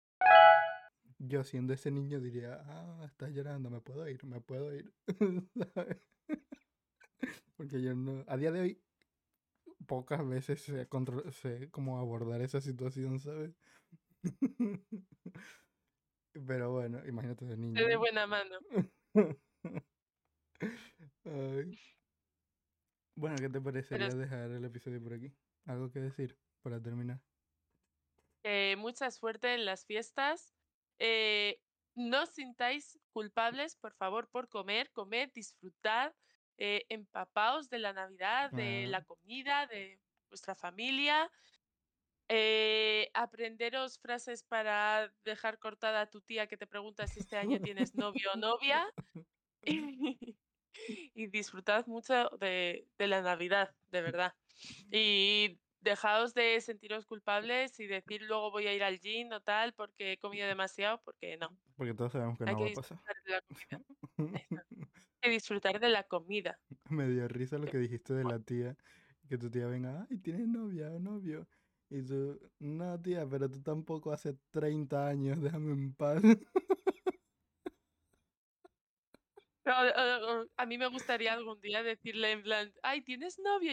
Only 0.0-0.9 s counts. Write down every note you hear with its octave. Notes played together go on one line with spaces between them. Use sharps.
E5 F#5 G#5 F#6